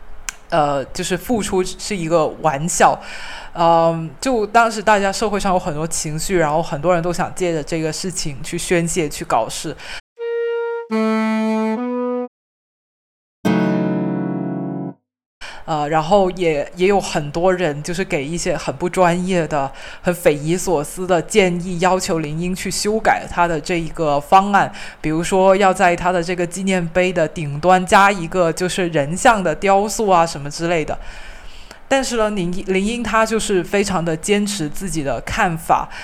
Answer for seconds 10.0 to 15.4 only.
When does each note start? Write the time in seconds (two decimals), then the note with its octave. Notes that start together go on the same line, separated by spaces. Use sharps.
10.20 A#4
10.91 A3
11.76 B3
13.45 C#3 E3 F#3 A3 D#4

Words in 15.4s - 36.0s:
呃，然后也也有很多人就是给一些很不专业的、很匪夷所思的建议，要求林英去修改他的这一个方案，比如说要在他的这个纪念碑的顶端加一个就是人像的雕塑啊什么之类的。但是呢，林林英他就是非常的坚持自己的看法，